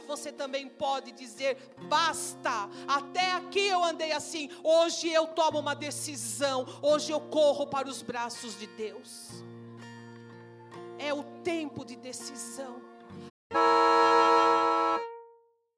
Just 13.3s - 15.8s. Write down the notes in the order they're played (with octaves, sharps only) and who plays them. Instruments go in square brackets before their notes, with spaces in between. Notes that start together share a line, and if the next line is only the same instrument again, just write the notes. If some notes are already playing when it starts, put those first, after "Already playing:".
[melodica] E4 C#5 G#5 [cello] A#4